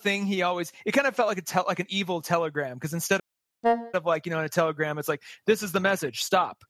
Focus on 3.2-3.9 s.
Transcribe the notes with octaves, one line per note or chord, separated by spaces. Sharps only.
A#3